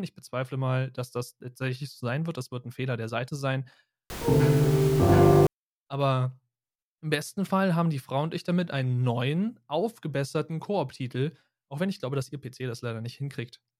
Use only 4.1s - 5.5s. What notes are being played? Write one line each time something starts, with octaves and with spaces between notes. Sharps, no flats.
A#4
D2 C3 D#3 A4
G4
G1 G2 F3 G4
F4
G4